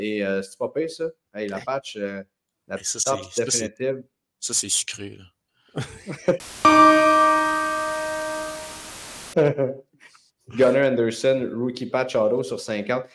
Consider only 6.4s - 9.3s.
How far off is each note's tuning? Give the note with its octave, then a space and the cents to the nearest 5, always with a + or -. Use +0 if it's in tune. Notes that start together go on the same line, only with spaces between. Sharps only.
D#4 +0 D6 +0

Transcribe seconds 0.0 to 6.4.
Et euh, c'est pas payé ça? Hey, la patch, la ça, top définitive. Ça, c'est sucré. Là.